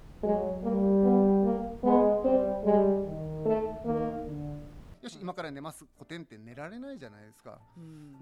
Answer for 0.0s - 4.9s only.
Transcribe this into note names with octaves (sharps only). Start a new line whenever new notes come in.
F#3 G#3
G3 A#3
B3
A#3
G#3 B3
G3 C4
G3 G#3
D#3
A3
D#3 A#3
D3